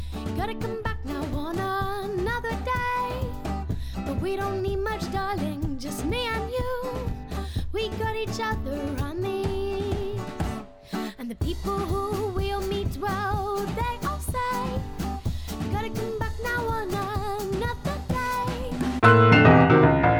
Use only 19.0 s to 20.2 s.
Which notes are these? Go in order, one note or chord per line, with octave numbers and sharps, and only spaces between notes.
A2 A#3 C6 E6 F#6
F2 D3 A3 C7 E7 F7
E1 C3 E3 G4 D#5
C3 D#3 C4 F#4 G4
C#2
A1